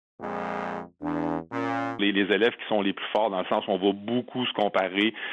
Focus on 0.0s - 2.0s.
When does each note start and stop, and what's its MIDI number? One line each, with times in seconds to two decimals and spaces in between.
0.20 0.82 34
0.20 0.82 41
0.20 0.82 56
1.01 1.37 40
1.01 1.37 62
1.52 1.93 46
1.52 1.93 61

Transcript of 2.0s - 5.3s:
les, les élèves qui sont les plus forts, dans le sens où on va beaucoup se comparer.